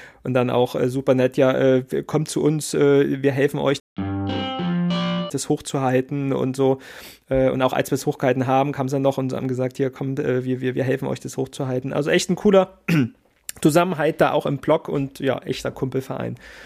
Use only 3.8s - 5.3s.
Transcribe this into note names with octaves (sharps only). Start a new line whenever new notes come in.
G2
C4
F3
D5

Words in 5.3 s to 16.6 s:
das hochzuhalten und so. Äh, und auch als wir es hochgehalten haben, kam es dann noch und haben gesagt, hier kommt, äh, wir, wir, wir helfen euch, das hochzuhalten. Also echt ein cooler Zusammenhalt da auch im Blog und ja, echter Kumpelverein.